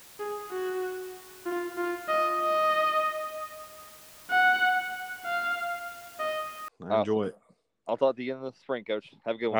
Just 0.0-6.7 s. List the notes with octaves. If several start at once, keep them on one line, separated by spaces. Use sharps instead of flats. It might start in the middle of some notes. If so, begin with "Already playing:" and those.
G#4
F#4
F4
F4
D#5
D#5
F#5
F5
D#5